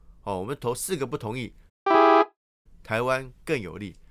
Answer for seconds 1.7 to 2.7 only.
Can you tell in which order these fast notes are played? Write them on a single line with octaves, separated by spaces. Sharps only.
G4 E4 G#4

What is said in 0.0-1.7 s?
哦，我们投四个不同意，